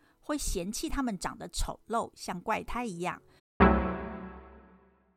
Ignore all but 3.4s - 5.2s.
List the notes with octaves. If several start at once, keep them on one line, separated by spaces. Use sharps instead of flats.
C2 C3 F#3 A3 E4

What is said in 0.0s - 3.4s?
会嫌弃他们长得丑陋，像怪胎一样，